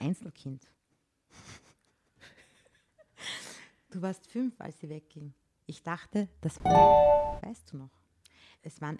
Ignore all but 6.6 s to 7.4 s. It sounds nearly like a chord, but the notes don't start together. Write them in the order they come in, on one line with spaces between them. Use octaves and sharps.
F#5 D5 A5